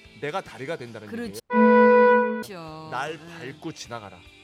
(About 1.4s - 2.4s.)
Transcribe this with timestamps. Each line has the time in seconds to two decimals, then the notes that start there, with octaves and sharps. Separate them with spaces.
1.51 A3 B4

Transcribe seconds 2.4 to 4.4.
얘기예요. 날 음. 밟고 지나가라.